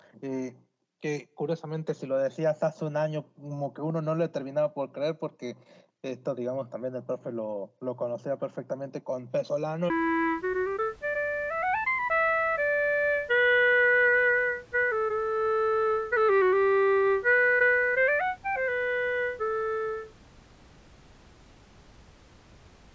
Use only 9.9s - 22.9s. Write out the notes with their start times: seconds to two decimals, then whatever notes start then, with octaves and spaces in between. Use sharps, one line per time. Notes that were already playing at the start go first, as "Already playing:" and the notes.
Already playing: E4
10.43 F#4
10.54 F#4
10.66 G4
10.79 A4
11.03 D5
11.15 D5
11.51 E5
11.63 F#5
11.74 A5
11.86 C6
11.99 B5
12.10 E5
12.58 D5
13.30 B4
14.74 B4
14.92 A4
15.10 A4
16.12 B4
16.17 A4
16.29 G4
16.42 F#4
16.53 G4
17.25 B4
17.61 B4
17.97 C5
18.08 D5
18.20 F#5
18.45 G5
18.56 C5
18.68 B4
19.40 A4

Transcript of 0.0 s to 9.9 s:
Eh, que curiosamente si lo decías hace un año como que uno no le terminaba por creer porque esto, digamos, también el profe lo, lo conocía perfectamente con Pesolano.